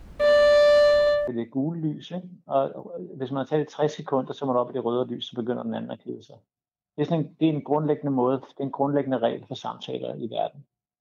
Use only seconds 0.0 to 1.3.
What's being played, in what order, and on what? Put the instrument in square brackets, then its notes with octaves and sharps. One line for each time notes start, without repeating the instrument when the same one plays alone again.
[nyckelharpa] D5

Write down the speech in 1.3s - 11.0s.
i det gule lys. Ikke? Og hvis man har talt i 60 sekunder, så er man op i det røde lys, så begynder den anden at kede sig. Det er, sådan en, det er en grundlæggende måde, det er en grundlæggende regel for samtaler i verden.